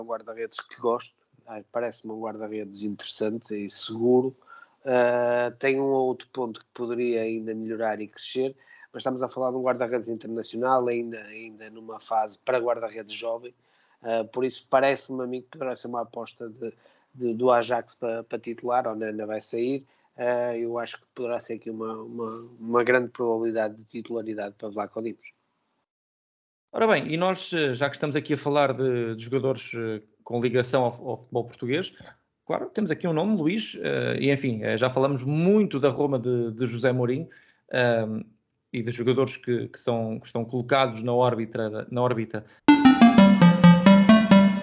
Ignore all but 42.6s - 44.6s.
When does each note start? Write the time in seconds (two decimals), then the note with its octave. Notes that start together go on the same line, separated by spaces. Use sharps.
42.68 D4
42.85 C4
43.02 A#3
43.18 G3
43.42 F3
43.64 F3
43.86 G3
44.09 A3
44.31 G3